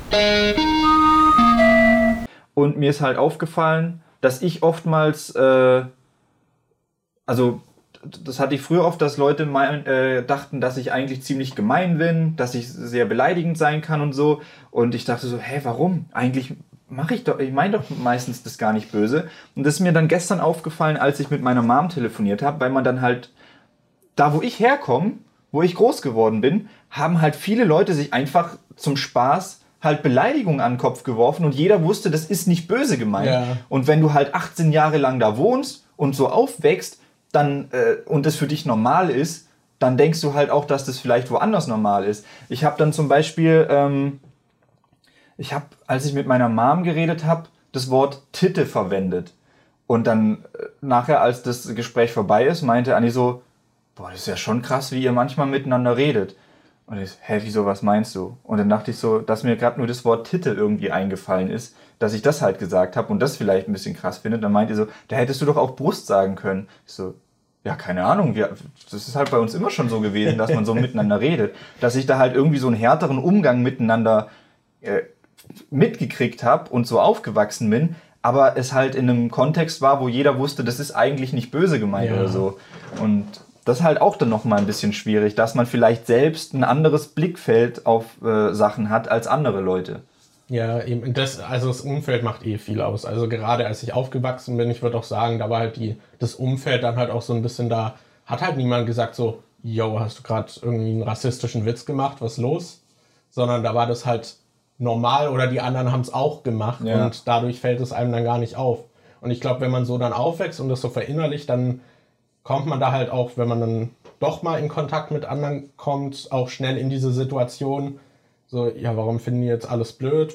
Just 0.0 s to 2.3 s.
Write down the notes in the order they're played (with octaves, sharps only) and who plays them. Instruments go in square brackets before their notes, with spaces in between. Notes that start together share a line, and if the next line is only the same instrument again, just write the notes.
[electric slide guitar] G#4 D#5
D#4
[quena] D#6
[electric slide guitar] A#3
[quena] E5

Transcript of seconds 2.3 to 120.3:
und mir ist halt aufgefallen, dass ich oftmals, äh, also das hatte ich früher oft, dass Leute mein, äh, dachten, dass ich eigentlich ziemlich gemein bin, dass ich sehr beleidigend sein kann und so. Und ich dachte so, hä, warum? Eigentlich mache ich doch, ich meine doch meistens das gar nicht böse. Und das ist mir dann gestern aufgefallen, als ich mit meiner Mom telefoniert habe, weil man dann halt, da wo ich herkomme, wo ich groß geworden bin, haben halt viele Leute sich einfach zum Spaß halt Beleidigungen an den Kopf geworfen und jeder wusste, das ist nicht böse gemeint. Ja. Und wenn du halt 18 Jahre lang da wohnst und so aufwächst, dann äh, und das für dich normal ist, dann denkst du halt auch, dass das vielleicht woanders normal ist. Ich habe dann zum Beispiel, ähm, ich habe, als ich mit meiner Mom geredet habe, das Wort Titte verwendet. Und dann äh, nachher, als das Gespräch vorbei ist, meinte Anni so, boah, das ist ja schon krass, wie ihr manchmal miteinander redet. Und ich, hä, wieso, was meinst du? Und dann dachte ich so, dass mir gerade nur das Wort Titte irgendwie eingefallen ist, dass ich das halt gesagt habe und das vielleicht ein bisschen krass finde. Dann meint ihr so, da hättest du doch auch Brust sagen können. Ich so, ja, keine Ahnung, wir, das ist halt bei uns immer schon so gewesen, dass man so miteinander redet. Dass ich da halt irgendwie so einen härteren Umgang miteinander äh, mitgekriegt habe und so aufgewachsen bin, aber es halt in einem Kontext war, wo jeder wusste, das ist eigentlich nicht böse gemeint Ja. oder so. Und das ist halt auch dann nochmal ein bisschen schwierig, dass man vielleicht selbst ein anderes Blickfeld auf äh, Sachen hat als andere Leute. Ja, eben das, also das Umfeld macht eh viel aus. Also gerade als ich aufgewachsen bin, ich würde auch sagen, da war halt die, das Umfeld dann halt auch so ein bisschen da, hat halt niemand gesagt so, yo, hast du gerade irgendwie einen rassistischen Witz gemacht, was los? Sondern da war das halt normal oder die anderen haben es auch gemacht Ja. und dadurch fällt es einem dann gar nicht auf. Und ich glaube, wenn man so dann aufwächst und das so verinnerlicht, dann kommt man da halt auch, wenn man dann doch mal in Kontakt mit anderen kommt, auch schnell in diese Situation, so, ja, warum finden die jetzt alles blöd?